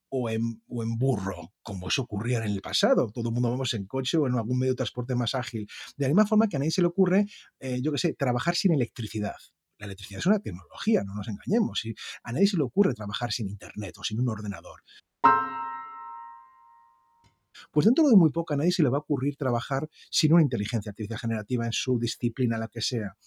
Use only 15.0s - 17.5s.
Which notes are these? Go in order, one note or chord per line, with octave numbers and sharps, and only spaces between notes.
A#5 C6 E6 G6